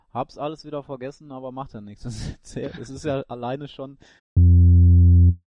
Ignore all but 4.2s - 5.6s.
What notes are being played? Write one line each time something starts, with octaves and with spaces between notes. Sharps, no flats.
F2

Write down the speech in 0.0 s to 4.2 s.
Hab's alles wieder vergessen, aber macht ja nichts. Es ist, ja alleine schon